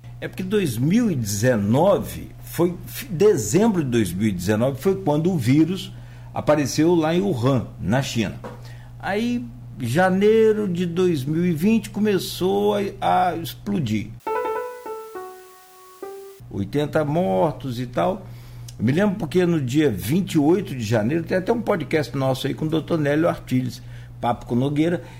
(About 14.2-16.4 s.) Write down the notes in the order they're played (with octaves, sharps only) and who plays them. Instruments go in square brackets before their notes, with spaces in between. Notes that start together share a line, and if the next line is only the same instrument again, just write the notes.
[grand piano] A4
B4
A4
B4
A4
F#4
G4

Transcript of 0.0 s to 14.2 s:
É porque 2019 foi dezembro de 2019 foi quando o vírus apareceu lá em Wuhan, na China. Aí janeiro de 2020 começou a, a, explodir.